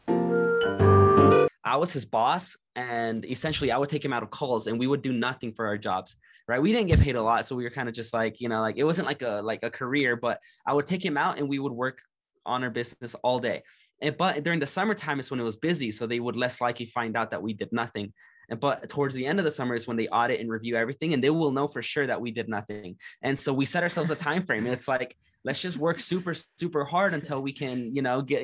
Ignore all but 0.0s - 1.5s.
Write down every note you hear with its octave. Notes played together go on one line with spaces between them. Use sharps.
C3 F3 A#3
A#4
G2 F#6 F#7
G1 D2 G2 G4
G2 D3 G#3 C#4 F4
A#4 B4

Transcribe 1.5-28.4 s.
I was his boss and essentially I would take him out of calls and we would do nothing for our jobs. Right. We didn't get paid a lot. So we were kind of just like, you know, like it wasn't like a like a career, but I would take him out and we would work on our business all day. And, but during the summertime is when it was busy, so they would less likely find out that we did nothing. And but towards the end of the summer is when they audit and review everything, and they will know for sure that we did nothing. And so we set ourselves a time frame. And it's like let's just work super super hard until we can, you know, get